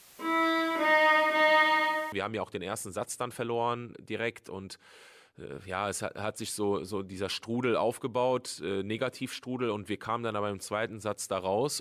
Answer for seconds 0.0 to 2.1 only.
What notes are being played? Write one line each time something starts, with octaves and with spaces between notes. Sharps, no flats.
E4
D#4
D#4